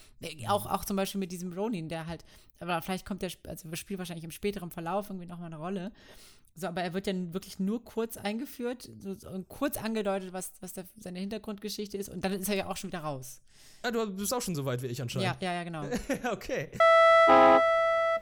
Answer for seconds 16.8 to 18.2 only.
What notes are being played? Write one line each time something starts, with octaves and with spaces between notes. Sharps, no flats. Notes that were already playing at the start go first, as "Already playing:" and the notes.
Already playing: E5
C4 E4 G#4